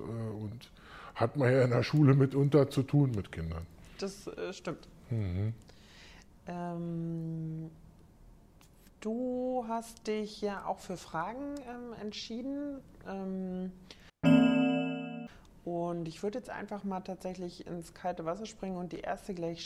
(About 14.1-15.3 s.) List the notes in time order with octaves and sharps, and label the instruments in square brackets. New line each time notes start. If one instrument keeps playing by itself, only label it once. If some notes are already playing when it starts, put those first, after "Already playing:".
[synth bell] E3 A#3 C4 D5 E7 F#7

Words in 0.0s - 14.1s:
Äh, und hat man ja in der Schule mitunter zu tun mit Kindern. Das äh, stimmt. Mhm. Ähm, du hast dich ja auch für Fragen ähm, entschieden. Ähm,